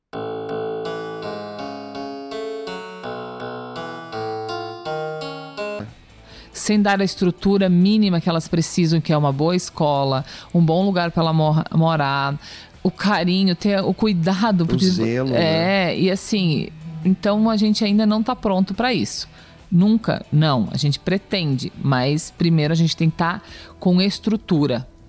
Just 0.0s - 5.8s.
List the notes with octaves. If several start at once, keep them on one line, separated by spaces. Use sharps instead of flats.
A1
A1
E3
G#2
C#3
C#3
A3
F#3
B1
B1
E3
A2
F4
D#3
C#4
G#3